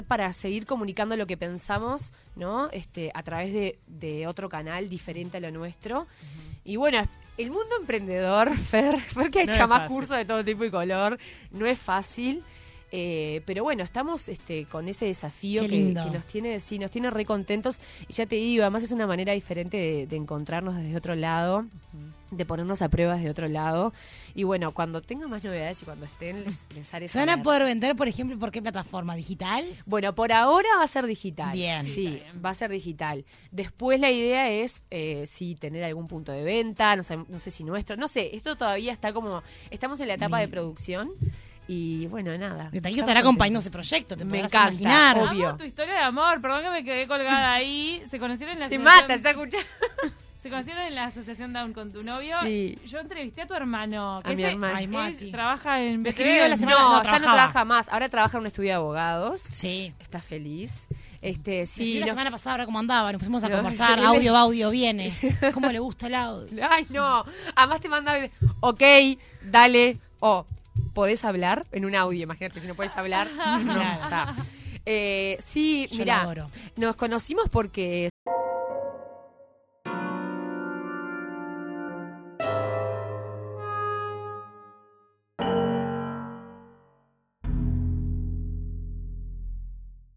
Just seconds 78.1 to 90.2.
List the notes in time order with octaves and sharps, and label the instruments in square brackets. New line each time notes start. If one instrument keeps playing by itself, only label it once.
[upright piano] C5 F5 A#5
C#5
[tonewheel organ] F3 D4 F4 [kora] F#3 B3 F#4
[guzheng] G#2 G3 A#4 [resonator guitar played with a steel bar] E5
[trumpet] G#4
[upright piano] F#1 A#3 G5 F#7
[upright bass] F1 E2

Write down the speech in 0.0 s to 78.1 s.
para seguir comunicando lo que pensamos, ¿no? Este, a través de, de otro canal diferente a lo nuestro. Y bueno, el mundo emprendedor, Fer, porque hay No chamás cursos de todo tipo y color, no es fácil. Eh, pero bueno, estamos este, con ese desafío que, nos tiene, sí, nos tiene re contentos. Y ya te digo, además es una manera diferente de, de encontrarnos desde otro lado, de ponernos a pruebas de otro lado. Y bueno, cuando tenga más novedades y cuando estén, les, les haré ¿Se van a poder vender, por ejemplo, por qué plataforma? ¿Digital? Bueno, por ahora va a ser digital. Bien. Sí, va a ser digital. Después la idea es, eh, sí, tener algún punto de venta, no sé, no sé si nuestro, no sé, esto todavía está como, estamos en la etapa de producción y bueno, nada. Que Estamos estará acompañando ese proyecto, te Me encanta, imaginar. obvio. Amo tu historia de amor, perdón que me quedé colgada ahí. Se conocieron en la Se asociación- mata, está escuchando. Se conocieron en la asociación Down con tu novio. Sí. Yo entrevisté a tu hermano. A mi hermano. Ay, Mati. trabaja en BTV. escribió la semana- No, no, ya no trabaja más, ahora trabaja en un estudio de abogados. Sí. Está feliz. Este, Sí, la no- semana pasada, ahora cómo andaba, nos pusimos a No, conversar, audio, audio, viene. ¿Cómo le gusta el audio? Ay, no. Además te manda, ok, dale, o podés hablar en un audio, imagínate, si no puedes hablar, no, está. Eh, sí, mira, nos conocimos porque